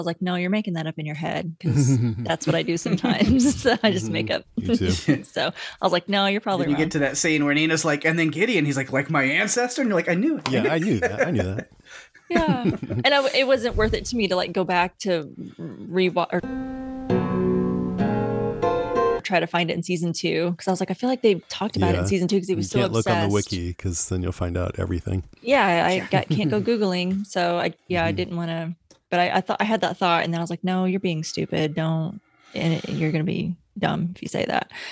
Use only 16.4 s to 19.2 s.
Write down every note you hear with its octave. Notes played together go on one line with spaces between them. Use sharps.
C4
F#2 B2 D3 F#3
A#2 D#3 G#3 C#4
D4 F4 A4 B4 C5
F4 G4 A#4 C5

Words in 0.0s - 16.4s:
I was like, no, you're making that up in your head because that's what I do sometimes. so I just make up. So I was like, no, you're probably then you wrong. get to that scene where Nina's like, and then Gideon, he's like, like my ancestor, and you're like, I knew it. Yeah, I knew that. I knew that. Yeah and I, it wasn't worth it to me to like go back to re or